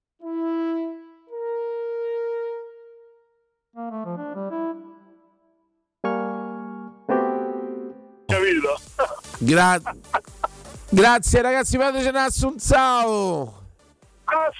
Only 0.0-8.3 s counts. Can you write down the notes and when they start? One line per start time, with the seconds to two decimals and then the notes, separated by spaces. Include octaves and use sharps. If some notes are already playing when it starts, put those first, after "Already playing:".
0.22 E4
1.30 A#4
3.76 A#3
3.90 A3
4.05 F3
4.17 D4
4.35 G3
4.51 E4
6.04 G3 A#3 G#5 C#6 F6
7.09 A3 B3 C4 F#4 G4